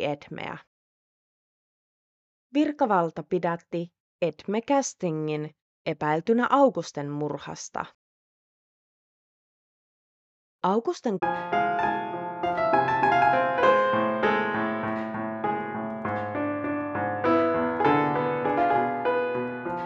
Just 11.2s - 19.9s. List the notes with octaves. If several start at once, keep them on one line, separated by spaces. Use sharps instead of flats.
F3 G#5
G#3 F5
A5
G#3 G#5
F3
F3 F5
E5
C3 G#5
A5
C3 G#5
F5
G#5
C4
B4
G#3 C5
A2
G#3 A4
A2
A2
A2
G#3 G#4
A2
G#2
D4
D4
G#2
B3 E4
E2
G#4
D3 A4
B3
D4 G#4
F4
B2 G#4
B3 B4
B2
F3